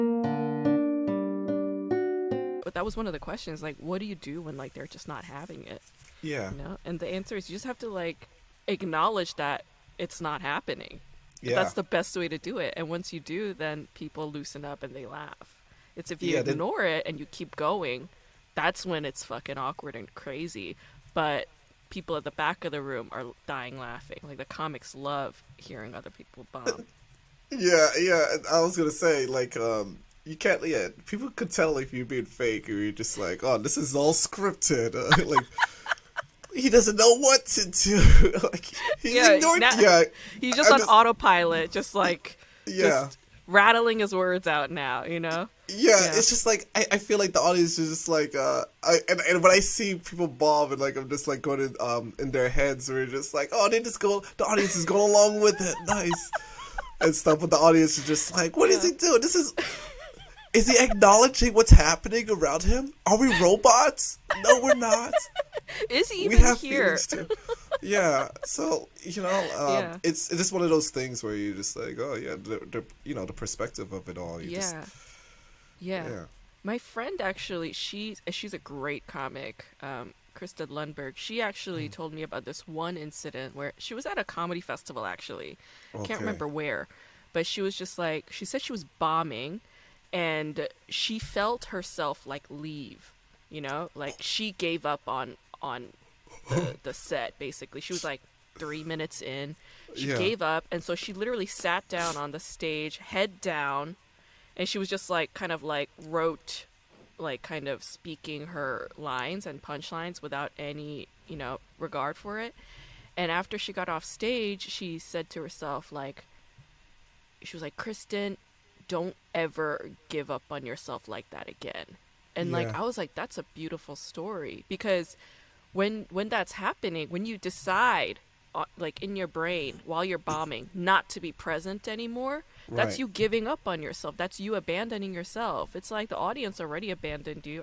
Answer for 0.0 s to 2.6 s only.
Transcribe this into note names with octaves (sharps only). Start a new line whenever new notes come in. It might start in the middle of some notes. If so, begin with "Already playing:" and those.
Already playing: A#3
D3
D4
G3
D4
F#4
C4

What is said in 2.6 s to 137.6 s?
that that was one of the questions. Like, what do you do when like they're just not having it? Yeah. You know, and the answer is you just have to like acknowledge that it's not happening yeah. That's the best way to do it. And once you do, then people loosen up and they laugh. It's if you yeah, ignore then... it and you keep going, that's when it's fucking awkward and crazy. But people at the back of the room are dying laughing. Like the comics love hearing other people bomb. yeah, yeah. I was gonna say like um you can't yeah people could tell if you're being fake or you're just like oh this is all scripted like he doesn't know what to do. like he's yeah, ignored. Now, yeah, he's just I'm on just, autopilot, just like yeah, just rattling his words out now. You know. Yeah, yeah. it's just like I, I feel like the audience is just like uh I and, and when I see people bomb and like I'm just like going in, um in their heads we're just like oh they just go the audience is going along with it nice and stuff but the audience is just like what is he doing this is is he acknowledging what's happening around him? Are we robots? No, we're not. Is he even we have here? Too. Yeah. So you know, um, yeah. it's it's just one of those things where you just like, oh yeah, the, the you know the perspective of it all. yeah. Just, yeah. Yeah. My friend actually, she's she's a great comic. Um, Krista Lundberg. She actually mm. told me about this one incident where she was at a comedy festival. Actually, okay. can't remember where, but she was just like she said she was bombing and she felt herself like leave you know like she gave up on on the, the set basically she was like three minutes in she yeah. gave up and so she literally sat down on the stage head down and she was just like kind of like wrote like kind of speaking her lines and punchlines without any you know regard for it and after she got off stage she said to herself like she was like kristen don't ever give up on yourself like that again. And yeah. like I was like that's a beautiful story because when when that's happening, when you decide uh, like in your brain while you're bombing not to be present anymore, that's you giving up on yourself. That's you abandoning yourself. It's like the audience already abandoned you.